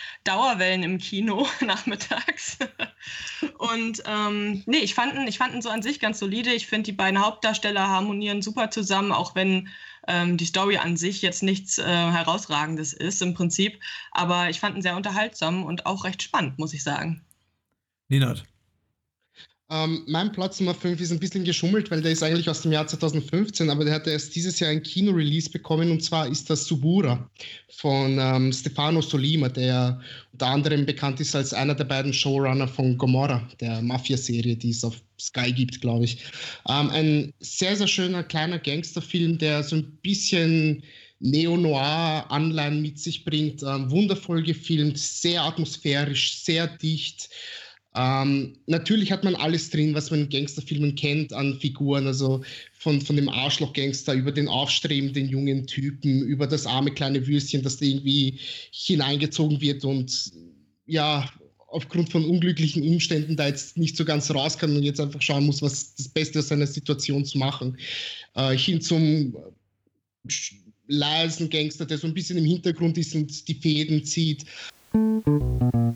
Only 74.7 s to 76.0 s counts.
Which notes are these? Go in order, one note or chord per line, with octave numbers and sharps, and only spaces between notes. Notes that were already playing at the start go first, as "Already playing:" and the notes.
A3
D3
B1
B2
A#2